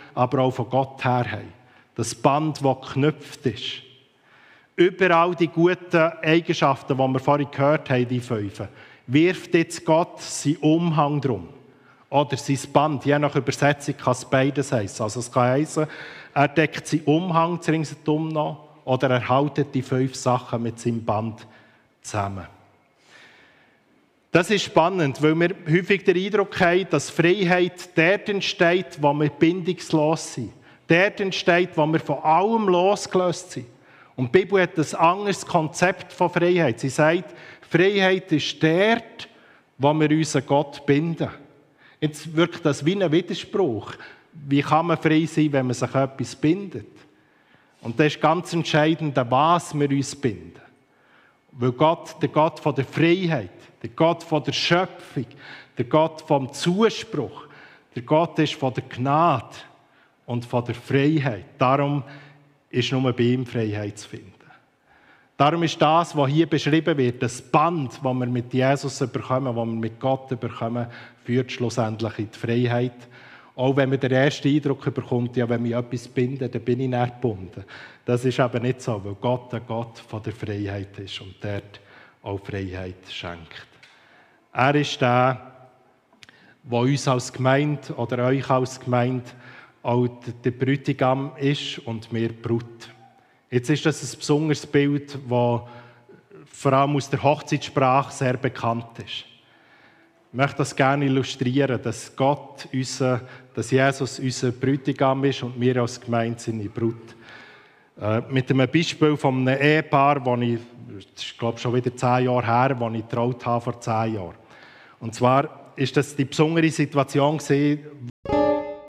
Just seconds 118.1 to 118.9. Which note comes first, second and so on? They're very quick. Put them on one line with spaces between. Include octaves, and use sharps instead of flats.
C#5 G#4 D4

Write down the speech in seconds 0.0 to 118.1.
aber auch von Gott her haben. Das Band, das geknüpft ist überall die guten Eigenschaften, die wir vorhin gehört haben, die fünf, wirft jetzt Gott seinen Umhang drum. Oder sein Band, je nach Übersetzung kann es beides heißen. Also es kann heißen, er deckt seinen Umhang ringsherum noch oder er haltet die fünf Sachen mit seinem Band zusammen. Das ist spannend, weil wir häufig den Eindruck haben, dass Freiheit dort entsteht, wo wir bindungslos sind. Dort entsteht, wo wir von allem losgelöst sind. Und die Bibel hat ein anderes Konzept von Freiheit. Sie sagt, Freiheit ist dort, wo wir unseren Gott binden. Jetzt wirkt das wie ein Widerspruch. Wie kann man frei sein, wenn man sich etwas bindet? Und das ist ganz entscheidend, was wir uns binden. Weil Gott, der Gott von der Freiheit, der Gott von der Schöpfung, der Gott vom Zuspruch, der Gott ist von der Gnade und von der Freiheit. Darum ist nur bei ihm Freiheit zu finden. Darum ist das, was hier beschrieben wird, das Band, das wir mit Jesus bekommen, das wir mit Gott bekommen, führt schlussendlich in die Freiheit. Auch wenn man den ersten Eindruck bekommt, ja, wenn mich etwas bindet, dann bin ich nicht gebunden. Das ist aber nicht so, weil Gott ein Gott von der Freiheit ist und dort auch Freiheit schenkt. Er ist der, der uns als Gemeinde oder euch als Gemeinde auch der Bräutigam ist und wir Brut. Jetzt ist das ein besonderes Bild, das vor allem aus der Hochzeitssprache sehr bekannt ist. Ich möchte das gerne illustrieren, dass Gott, unser, dass Jesus unser Bräutigam ist und wir als Gemeinde seine Brut. Äh, mit einem Beispiel von einem Ehepaar, das ich, das ist glaube ich schon wieder zehn Jahre her, das ich getraut habe vor zehn Jahren. Und zwar ist das die besondere Situation gewesen,